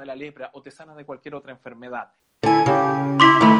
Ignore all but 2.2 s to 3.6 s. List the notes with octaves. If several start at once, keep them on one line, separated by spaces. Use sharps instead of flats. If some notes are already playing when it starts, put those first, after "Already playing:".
D3 E4 G#5
C#3 G4
E4 C6 D6 B6
D#3 A3 B5